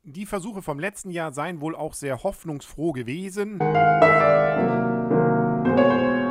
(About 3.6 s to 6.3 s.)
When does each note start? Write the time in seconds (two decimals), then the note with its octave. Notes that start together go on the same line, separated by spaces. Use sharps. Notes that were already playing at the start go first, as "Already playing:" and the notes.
Already playing: D#3 G#3 F#5
3.75 F5
4.01 D#3 G#3 E5
4.20 D5
4.56 C3 D#3 F#3 A#3
5.10 C3 D#3 F#3 A#3
5.65 B2 G#3 C5
5.77 C#5
5.90 C5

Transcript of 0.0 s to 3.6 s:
Die Versuche vom letzten Jahr seien wohl auch sehr hoffnungsfroh gewesen.